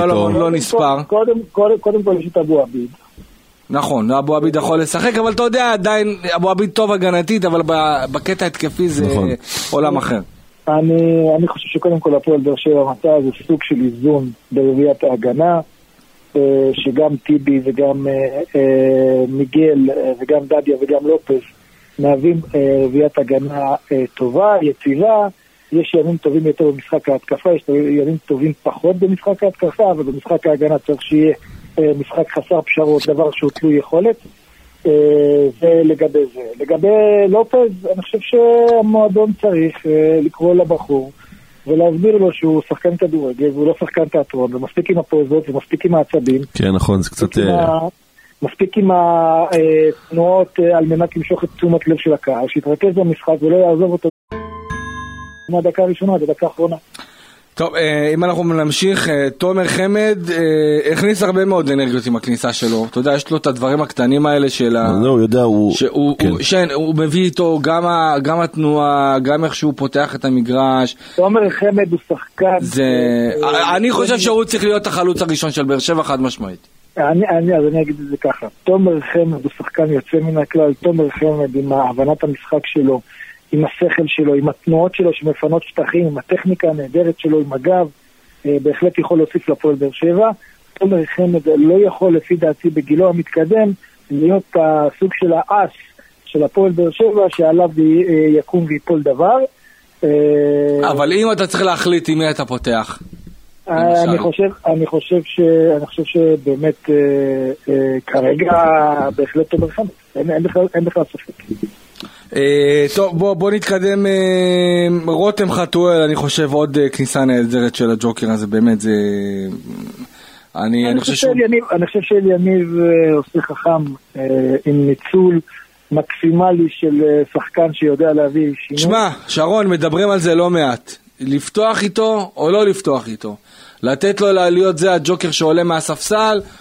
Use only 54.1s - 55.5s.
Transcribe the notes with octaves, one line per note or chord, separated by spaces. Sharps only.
E2 A3 C6
D2 G2 B3 G#6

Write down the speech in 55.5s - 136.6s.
מהדקה הראשונה עד הדקה האחרונה. טוב, אה, אם אנחנו נמשיך, אה, תומר חמד אה, הכניס הרבה מאוד אנרגיות עם הכניסה שלו. אתה יודע, יש לו את הדברים הקטנים האלה של ה... זהו, יודע, הוא... שהוא כן. הוא, שן, הוא מביא איתו גם, ה, גם התנועה, גם איך שהוא פותח את המגרש. תומר חמד הוא שחקן... זה... אני חושב שהוא צריך להיות החלוץ הראשון של באר שבע, חד משמעית. אני, אני, אז אני אגיד את זה ככה, תומר חמד הוא שחקן יוצא מן הכלל, תומר חמד עם הבנת המשחק שלו, עם השכל שלו, עם התנועות שלו שמפנות שטחים, עם הטכניקה הנהדרת שלו, עם הגב, אה, בהחלט יכול להוסיף לפועל באר שבע. תומר חמד לא יכול, לפי דעתי, בגילו המתקדם, להיות הסוג של האס של הפועל באר שבע, שעליו אה, יקום ויפול דבר. אה, אבל אם אתה צריך להחליט עם מי אתה פותח, אני. חושב, אני חושב ש... אני חושב שבאמת אה, אה, כרגע בהחלט תומר חמד, אין, אין בכלל ספק. אה, טוב, בוא, בוא נתקדם. אה, רותם חתואל, אני חושב עוד אה, כניסה נהדרת של הג'וקר הזה, באמת זה... אני, אני חושב שהוא... אני חושב שאליניב עושה חכם עם ניצול מקסימלי של שחקן שיודע להביא שינוי. שמע, שרון, מדברים על זה לא מעט. לפתוח איתו או לא לפתוח איתו. לתת לו להיות זה הג'וקר שעולה מהספסל,